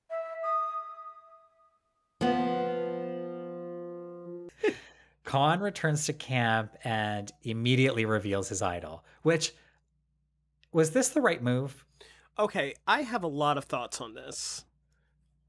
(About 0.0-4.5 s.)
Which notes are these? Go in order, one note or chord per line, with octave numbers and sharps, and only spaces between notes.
E5
D#6
F3 B3